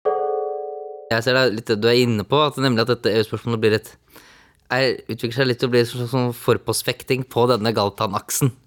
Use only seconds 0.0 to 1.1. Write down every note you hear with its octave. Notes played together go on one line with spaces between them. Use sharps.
G#4 A4 C5 D5 F#5